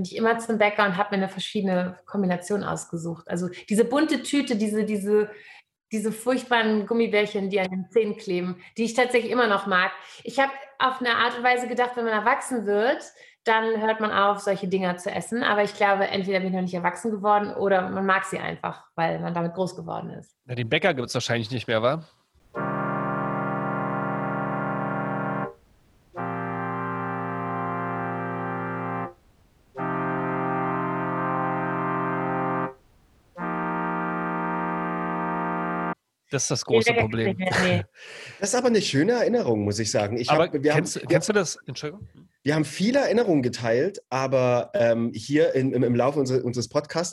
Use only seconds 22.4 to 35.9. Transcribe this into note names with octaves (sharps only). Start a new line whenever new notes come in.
C3 D#3 G3 C#4 F4
A#2 F3 C4 G4
C3 F3 C4 D#4 G4
F3 A#3 D#4 G4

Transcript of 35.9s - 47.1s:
Das ist das große Problem. Das ist aber eine schöne Erinnerung, muss ich sagen. Ich Aber hab, wir, haben, kennst, kennst du das? Entschuldigung? wir haben viele Erinnerungen geteilt, aber ähm, hier in, im, im Laufe unseres, unseres Podcasts,